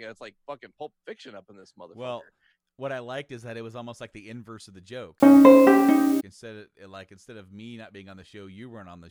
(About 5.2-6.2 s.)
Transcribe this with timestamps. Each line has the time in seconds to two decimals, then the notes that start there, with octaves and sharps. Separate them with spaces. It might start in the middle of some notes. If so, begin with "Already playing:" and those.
5.23 C#4 D#4
5.45 C5
5.67 G4
5.89 D#4